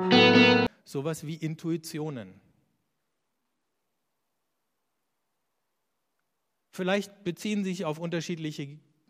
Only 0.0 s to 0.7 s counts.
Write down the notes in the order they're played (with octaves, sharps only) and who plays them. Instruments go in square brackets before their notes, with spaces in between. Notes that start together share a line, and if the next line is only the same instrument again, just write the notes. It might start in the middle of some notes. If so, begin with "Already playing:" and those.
Already playing: [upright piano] F#3
[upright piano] A2 [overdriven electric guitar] B3
[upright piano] A#3 [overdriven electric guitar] B3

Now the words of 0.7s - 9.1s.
sowas wie Intuitionen. Vielleicht beziehen sich auf unterschiedliche